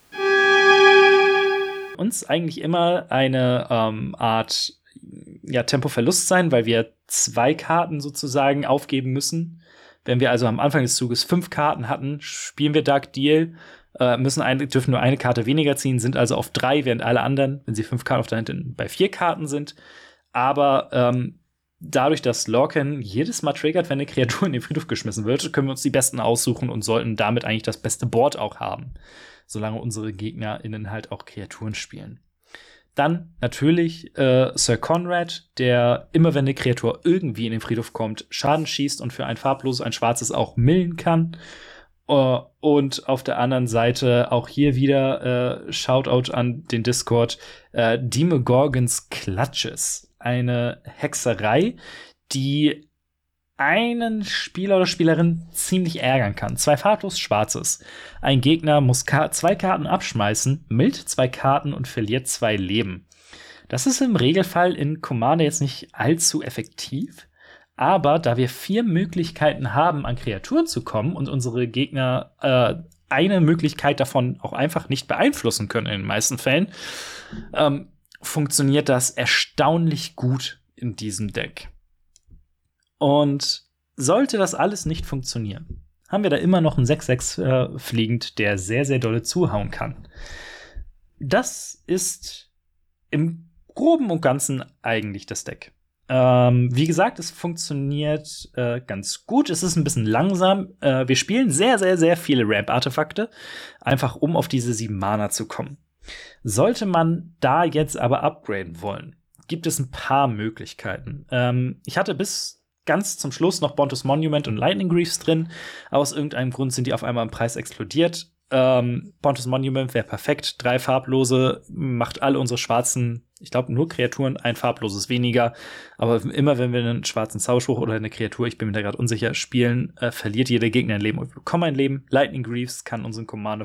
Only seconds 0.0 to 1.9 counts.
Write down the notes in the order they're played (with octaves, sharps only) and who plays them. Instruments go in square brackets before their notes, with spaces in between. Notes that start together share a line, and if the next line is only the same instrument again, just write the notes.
[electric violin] G4 G#5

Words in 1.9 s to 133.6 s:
uns eigentlich immer eine ähm, Art ja, Tempoverlust sein, weil wir zwei Karten sozusagen aufgeben müssen. Wenn wir also am Anfang des Zuges fünf Karten hatten, spielen wir Dark Deal äh, müssen eine, dürfen nur eine Karte weniger ziehen, sind also auf drei, während alle anderen, wenn sie fünf Karten auf der Hand bei vier Karten sind. Aber ähm, dadurch, dass Lorcan jedes Mal triggert, wenn eine Kreatur in den Friedhof geschmissen wird, können wir uns die besten aussuchen und sollten damit eigentlich das beste Board auch haben. Solange unsere GegnerInnen halt auch Kreaturen spielen. Dann natürlich äh, Sir Conrad, der immer wenn eine Kreatur irgendwie in den Friedhof kommt, Schaden schießt und für ein farbloses, ein schwarzes auch millen kann. Uh, und auf der anderen Seite auch hier wieder äh, Shoutout an den Discord. Äh, Demogorgons Clutches. Eine Hexerei, die einen Spieler oder Spielerin ziemlich ärgern kann. Zwei farblos Schwarzes. Ein Gegner muss ka zwei Karten abschmeißen, mild zwei Karten und verliert zwei Leben. Das ist im Regelfall in Commander jetzt nicht allzu effektiv. Aber da wir vier Möglichkeiten haben, an Kreaturen zu kommen und unsere Gegner äh, eine Möglichkeit davon auch einfach nicht beeinflussen können in den meisten Fällen, ähm, funktioniert das erstaunlich gut in diesem Deck. Und sollte das alles nicht funktionieren, haben wir da immer noch einen 6-6 äh, fliegend, der sehr, sehr dolle zuhauen kann. Das ist im Groben und Ganzen eigentlich das Deck. Ähm, wie gesagt, es funktioniert äh, ganz gut. Es ist ein bisschen langsam. Äh, wir spielen sehr, sehr, sehr viele Ramp-Artefakte, einfach um auf diese sieben Mana zu kommen. Sollte man da jetzt aber upgraden wollen, gibt es ein paar Möglichkeiten. Ähm, ich hatte bis ganz zum Schluss noch Bontus Monument und Lightning Greaves drin. Aus irgendeinem Grund sind die auf einmal im Preis explodiert. Ähm, Pontus Monument wäre perfekt. Drei farblose, macht alle unsere schwarzen, ich glaube nur Kreaturen, ein farbloses weniger. Aber immer wenn wir einen schwarzen Zauberspruch oder eine Kreatur, ich bin mir da gerade unsicher, spielen, äh, verliert jeder Gegner ein Leben und wir bekommen ein Leben. Lightning Greaves kann unseren Commander